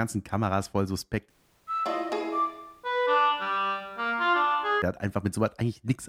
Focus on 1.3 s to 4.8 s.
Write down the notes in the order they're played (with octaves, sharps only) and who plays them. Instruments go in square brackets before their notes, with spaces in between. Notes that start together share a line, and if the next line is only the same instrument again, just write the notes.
[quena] E6
[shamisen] E4 F4 D5 [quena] D#5
[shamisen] E4 G#4
[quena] D6
[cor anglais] B4
D4
G3
A#3
F4
D4
G#4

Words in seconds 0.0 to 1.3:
ganzen Kameras voll suspekt.